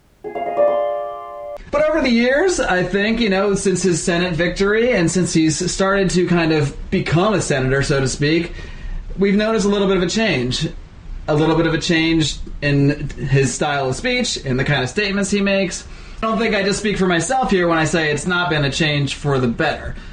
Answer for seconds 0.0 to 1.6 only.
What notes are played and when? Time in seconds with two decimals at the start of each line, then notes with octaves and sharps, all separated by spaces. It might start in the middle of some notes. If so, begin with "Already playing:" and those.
0.24 G#4
0.35 F5
0.46 D#5
0.57 D5
0.68 C6